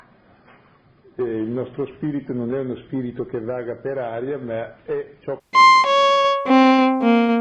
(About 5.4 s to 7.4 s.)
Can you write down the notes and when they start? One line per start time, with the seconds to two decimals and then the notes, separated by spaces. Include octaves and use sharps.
5.55 C6
5.87 C#5
6.47 C4
7.02 A#3